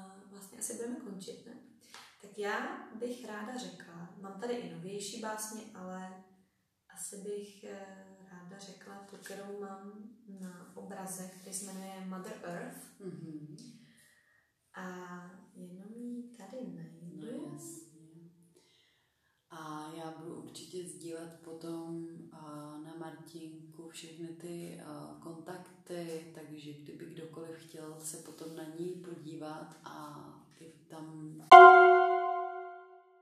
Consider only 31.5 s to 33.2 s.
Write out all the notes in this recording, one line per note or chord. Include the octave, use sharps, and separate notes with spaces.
F#4 F5 F#5 C6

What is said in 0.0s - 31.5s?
vlastně asi budeme končit, ne? Tak já bych ráda řekla, mám tady i novější básně, ale asi bych eh, ráda řekla tu, kterou mám na obraze, který se jmenuje Mother Earth. Mm-hmm. A jenom ji tady najdu. No jasně. A já budu určitě sdílet potom na Martinku všechny ty kontakty, takže kdyby kdokoliv chtěl se potom na ní podívat a tam